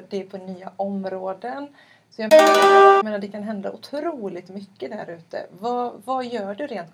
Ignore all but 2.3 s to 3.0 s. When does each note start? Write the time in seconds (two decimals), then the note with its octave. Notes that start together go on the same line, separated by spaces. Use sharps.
2.31 D#4
2.39 G4
2.47 D5
2.54 B4
2.62 G4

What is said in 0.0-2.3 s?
det är på nya områden. Så jag